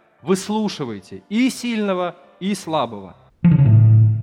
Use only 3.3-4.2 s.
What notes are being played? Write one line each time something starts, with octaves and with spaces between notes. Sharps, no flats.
F3
D3
C#3
A2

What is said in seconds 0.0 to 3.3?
Выслушивайте и сильного, и слабого.